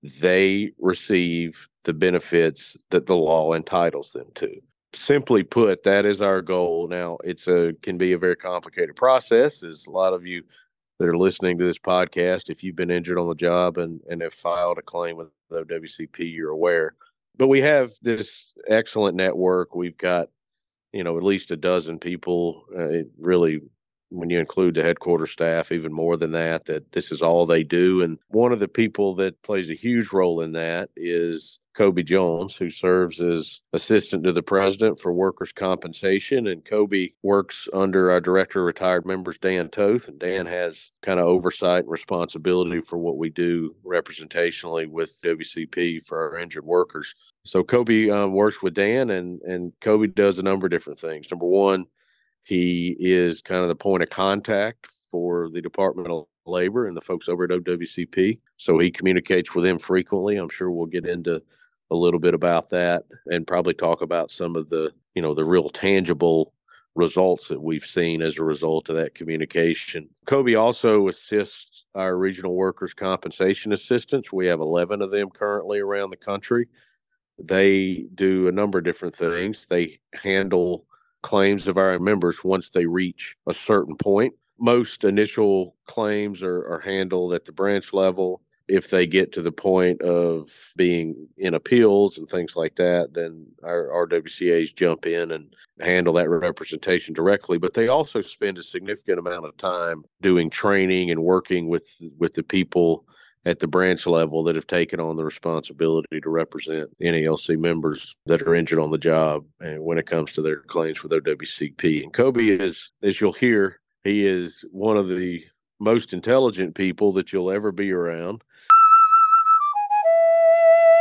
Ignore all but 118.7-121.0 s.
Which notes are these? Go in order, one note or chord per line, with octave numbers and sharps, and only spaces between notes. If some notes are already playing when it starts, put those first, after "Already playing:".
Already playing: E6
E6
D6
G#5
G#5
E5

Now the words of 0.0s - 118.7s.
they receive the benefits that the law entitles them to simply put that is our goal now it's a can be a very complicated process as a lot of you that are listening to this podcast, if you've been injured on the job and, and have filed a claim with the WCP, you're aware. But we have this excellent network. We've got, you know, at least a dozen people. Uh, really when you include the headquarters staff, even more than that, that this is all they do. And one of the people that plays a huge role in that is Coby Jones, who serves as assistant to the president for workers' compensation. And Coby works under our director of retired members, Dan Toth. And Dan has kind of oversight and responsibility for what we do representationally with WCP for our injured workers. So Coby um, works with Dan, and, and Coby does a number of different things. Number one, he is kind of the point of contact for the Department of Labor and the folks over at OWCP. So he communicates with them frequently. I'm sure we'll get into a little bit about that and probably talk about some of the, you know, the real tangible results that we've seen as a result of that communication. Coby also assists our regional workers' compensation assistants. We have 11 of them currently around the country. They do a number of different things. They handle claims of our members once they reach a certain point. Most initial claims are, are handled at the branch level. If they get to the point of being in appeals and things like that, then our RWCAs jump in and handle that representation directly. But they also spend a significant amount of time doing training and working with with the people at the branch level that have taken on the responsibility to represent NALC members that are injured on the job and when it comes to their claims with OWCP. And Coby is, as you'll hear, he is one of the most intelligent people that you'll ever be around.